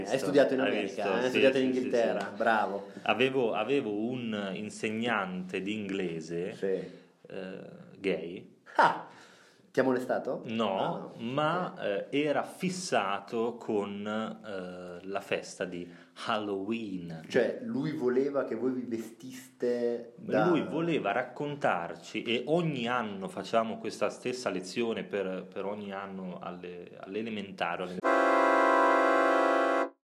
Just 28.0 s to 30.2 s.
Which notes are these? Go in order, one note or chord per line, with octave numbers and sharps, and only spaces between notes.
C#4 E4 F4 G4 B4 C5